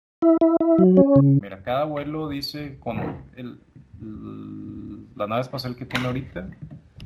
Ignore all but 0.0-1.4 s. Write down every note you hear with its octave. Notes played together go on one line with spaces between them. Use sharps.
E4
E4
E4
F#3
C#4
C#3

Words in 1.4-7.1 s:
Mira, cada vuelo dice con el, la nave espacial que tiene ahorita.